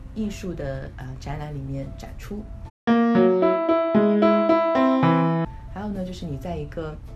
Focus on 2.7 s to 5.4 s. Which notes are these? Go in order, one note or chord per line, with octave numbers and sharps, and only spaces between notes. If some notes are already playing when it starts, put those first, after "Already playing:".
A#3
F#3
E4
E4
G#3
E4
E4
C4
E3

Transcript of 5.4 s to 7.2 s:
还有呢就是你在一个